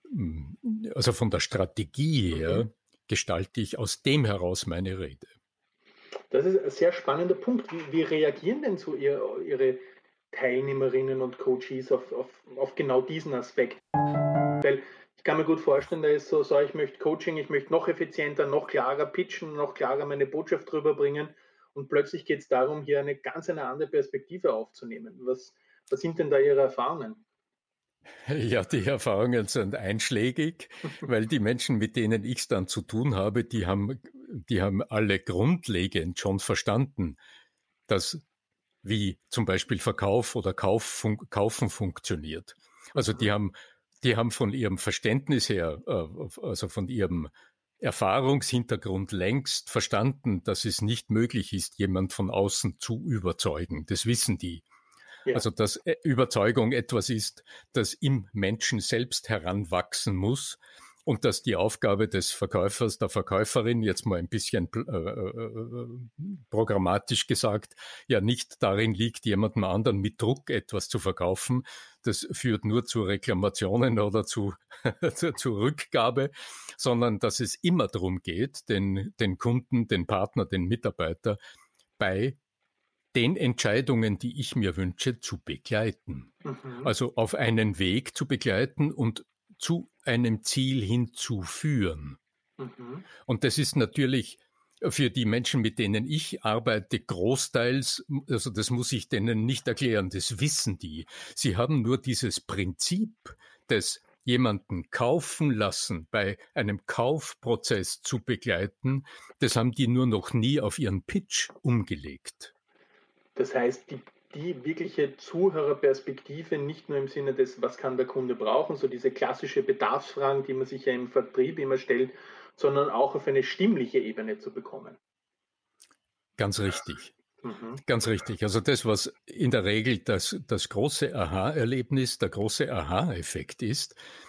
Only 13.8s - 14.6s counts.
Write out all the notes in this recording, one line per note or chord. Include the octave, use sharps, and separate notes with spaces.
D3 G#5
D3 E5
D3 F5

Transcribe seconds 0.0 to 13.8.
also von der Strategie her, mhm. gestalte ich aus dem heraus meine Rede. Das ist ein sehr spannender Punkt. Wie, wie reagieren denn so ihr, Ihre Teilnehmerinnen und Coaches auf, auf, auf genau diesen Aspekt?